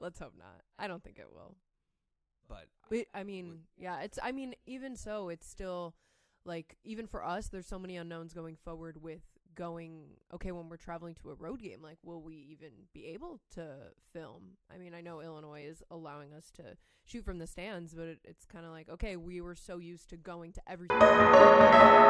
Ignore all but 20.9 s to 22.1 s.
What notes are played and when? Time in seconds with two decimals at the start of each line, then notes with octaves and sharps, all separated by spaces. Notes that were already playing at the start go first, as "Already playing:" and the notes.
Already playing: A#1 G#3 B4
21.00 A#1 D#5
21.20 A#1
21.33 C#5
21.40 G#3 D#5
21.60 A#1 D#5
21.72 E5
21.80 A#1 D#5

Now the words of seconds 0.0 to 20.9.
Let's hope not. I don't think it will. But But I mean, yeah, it's I mean, even so, it's still like even for us, there's so many unknowns going forward with going okay when we're traveling to a road game like will we even be able to film i mean i know illinois is allowing us to shoot from the stands but it, it's kind of like okay we were so used to going to every